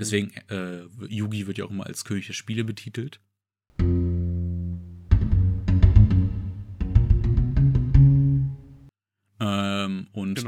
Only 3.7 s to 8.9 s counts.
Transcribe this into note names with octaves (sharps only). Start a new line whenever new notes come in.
F2
F#2
G#2
F#2
F#2
F#2
G#2
F#2
F#2
A#2
A#2
A#2
B2
C#3
B2
C#3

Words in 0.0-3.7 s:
Deswegen, äh, Yugi wird ja auch immer als König der Spiele betitelt.